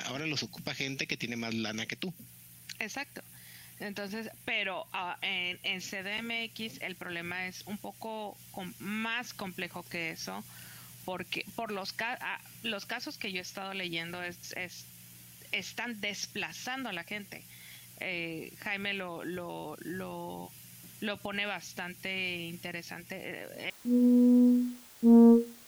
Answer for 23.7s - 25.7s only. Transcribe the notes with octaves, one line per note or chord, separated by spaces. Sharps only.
B3
A#3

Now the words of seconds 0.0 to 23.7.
ahora los ocupa gente que tiene más lana que tú. Exacto. Entonces, pero ah, en, CDMX el problema es un poco más complejo que eso, porque por los, ah, los casos que yo he estado leyendo es, están desplazando a la gente. Eh, Jaime lo, lo, lo, lo, pone bastante interesante.